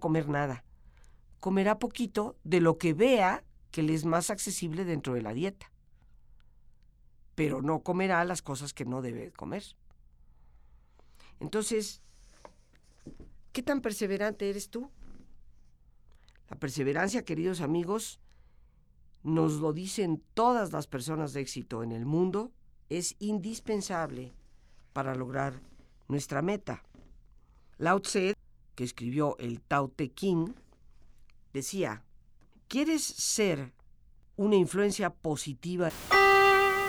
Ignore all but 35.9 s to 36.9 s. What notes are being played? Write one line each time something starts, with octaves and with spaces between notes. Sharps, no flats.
G4 D#6 B6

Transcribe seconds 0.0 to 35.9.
comer nada. Comerá poquito de lo que vea que le es más accesible dentro de la dieta, pero no comerá las cosas que no debe comer. Entonces, ¿Qué tan perseverante eres tú? La perseverancia, queridos amigos, nos lo dicen todas las personas de éxito en el mundo, es indispensable para lograr nuestra meta. Lao Tse, que escribió el Tao Te Ching, decía, ¿quieres ser una influencia positiva